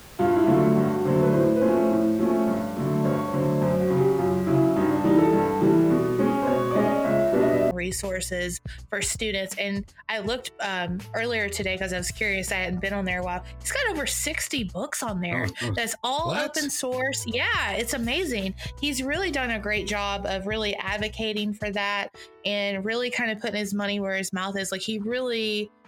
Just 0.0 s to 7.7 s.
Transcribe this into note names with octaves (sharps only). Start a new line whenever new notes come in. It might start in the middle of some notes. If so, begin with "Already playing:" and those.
G2 F4
E4
D3 F#3 A3 F4
G2 F#4
D3 F#3 A3 C5
B4
A2 C5
B4
F3 A3 C#4 C5
A2
F3 A3 C#4
G2
D3 F#3 A3
G2 C#5
D3 F#3 A3 C5
F#2 C5
F#4
C#3 F#3
G4
F#2 F4
C#3 F#3 E4
G2 D#4
D4
E3 G3 D#4
A4
G2
E3 G3
B2
G#3 C#4
C5
B2 C#5
D5
G#3 C#4 D#5
C#2 E5
B2 G3 B3 D4 E5
D#5
E5